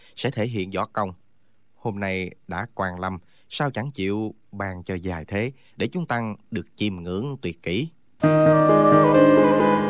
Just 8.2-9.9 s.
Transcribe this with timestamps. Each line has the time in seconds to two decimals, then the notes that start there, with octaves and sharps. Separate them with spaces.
8.23 D#3 D#5
8.46 D#3
8.53 D5
8.69 G#3
8.83 D5
8.92 D#3
9.04 B4
9.14 D4 C5
9.37 G#3
9.44 B4
9.52 C5
9.60 G#3 B4